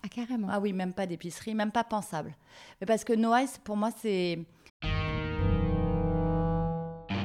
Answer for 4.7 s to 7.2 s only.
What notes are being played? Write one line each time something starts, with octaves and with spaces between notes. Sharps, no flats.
G1 E2 D#3
D#2 A2
E1 F#2 E3
G2 A#2